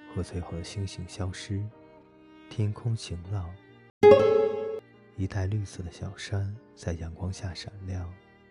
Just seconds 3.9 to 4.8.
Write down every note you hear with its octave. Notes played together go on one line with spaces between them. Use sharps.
G#4
C#5
A4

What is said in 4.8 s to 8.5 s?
一带绿色的小山在阳光下闪亮，